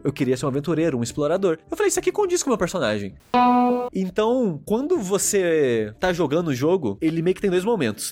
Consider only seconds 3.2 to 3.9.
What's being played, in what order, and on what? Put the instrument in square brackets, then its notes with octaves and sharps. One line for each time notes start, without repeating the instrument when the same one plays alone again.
[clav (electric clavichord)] B3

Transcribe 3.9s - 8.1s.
Então, quando você tá jogando o jogo, ele meio que tem dois momentos.